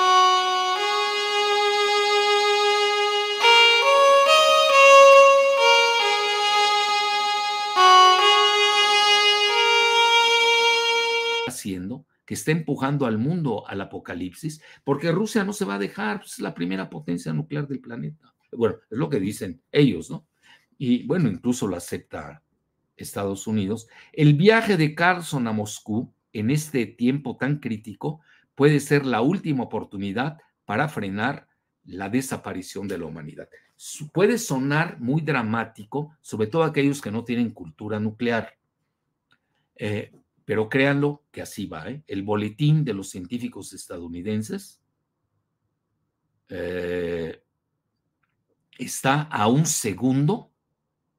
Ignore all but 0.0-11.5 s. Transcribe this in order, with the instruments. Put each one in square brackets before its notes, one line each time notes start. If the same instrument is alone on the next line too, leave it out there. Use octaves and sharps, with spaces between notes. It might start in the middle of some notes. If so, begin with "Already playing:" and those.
Already playing: [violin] F#4
G#4
A#4
C#5
D#5
C#5
C#5
A#4
G#4
F#4
G#4
A#4